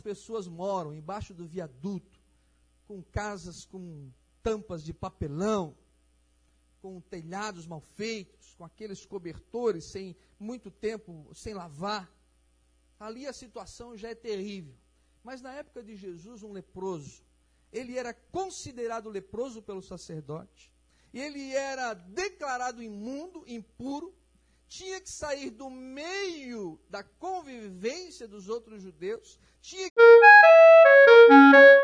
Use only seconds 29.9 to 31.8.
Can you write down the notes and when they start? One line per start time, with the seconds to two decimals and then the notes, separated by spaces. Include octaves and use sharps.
29.98 A#4
30.23 G#5
30.43 E5
30.85 C#5
31.07 A#4
31.30 C#4
31.53 C#5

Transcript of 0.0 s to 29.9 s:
pessoas moram, embaixo do viaduto, com casas com tampas de papelão, com telhados mal feitos, com aqueles cobertores sem muito tempo sem lavar. Ali a situação já é terrível. Mas na época de Jesus, um leproso, ele era considerado leproso pelo sacerdote, ele era declarado imundo, impuro, tinha que sair do meio da convivência dos outros judeus, tinha